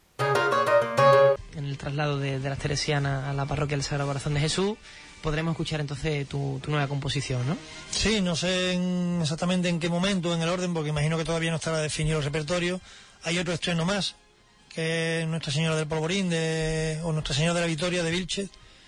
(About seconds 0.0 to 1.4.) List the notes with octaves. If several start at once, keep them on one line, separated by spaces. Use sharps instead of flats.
C#3 D#4 G#4
C#3 F4 A#4
A#2 G#4 C#5
A#2 A#4 D#5
A#3
C#3 G#4 C#5
C#3